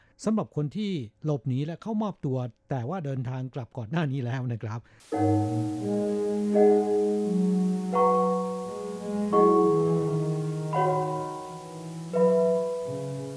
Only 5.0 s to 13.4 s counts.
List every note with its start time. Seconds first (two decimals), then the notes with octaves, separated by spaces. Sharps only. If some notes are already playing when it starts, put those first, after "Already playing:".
5.12 G#2 D#4 A#4 C#5 F#5
5.47 A#2
5.82 G#3
6.52 D#4 G#4 D#5 F#5
7.22 F#3
7.93 B4 F#5 A#5 C#6
8.63 G#3
8.98 G#3
9.33 F#3 E4 G#4 D#5 F#5 C#6
9.68 E3
10.03 D#3
10.73 F#4 C#5 F#5 B5
11.43 E3
12.13 F#3 B4 E5 B5
12.83 C#3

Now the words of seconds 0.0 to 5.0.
สำหรับคนที่หลบหนีและเข้ามอบตัวแต่ว่าเดินทางกลับก่อนหน้านี้แล้วนะครับ